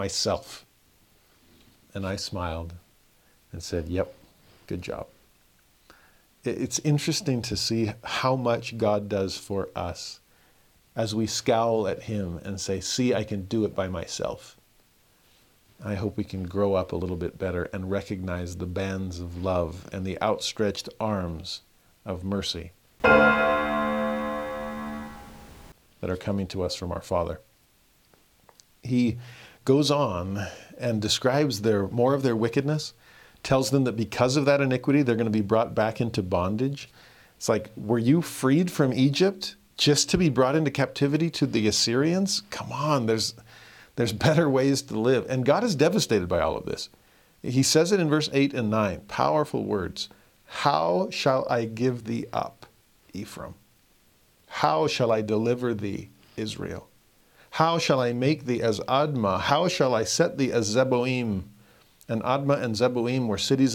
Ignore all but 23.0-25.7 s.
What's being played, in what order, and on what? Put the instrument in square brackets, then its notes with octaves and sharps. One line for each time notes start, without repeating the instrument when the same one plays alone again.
[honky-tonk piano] D2 C5 F6 D#7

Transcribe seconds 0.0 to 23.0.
myself. And I smiled and said, Yep, good job. It's interesting to see how much God does for us as we scowl at Him and say, See, I can do it by myself. I hope we can grow up a little bit better and recognize the bands of love and the outstretched arms of mercy